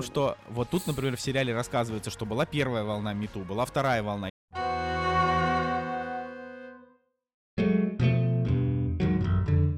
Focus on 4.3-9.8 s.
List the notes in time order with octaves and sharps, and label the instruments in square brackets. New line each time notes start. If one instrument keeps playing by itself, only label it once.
[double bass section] E2 [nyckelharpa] B3 C5 [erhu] F#4 [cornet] F#5
[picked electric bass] F#3 G#3 A3
B2 F3 F#3 A3
E2 G2 B2
E2 G#2 D#3 F#3
A1 F#2 A#2
F2 D3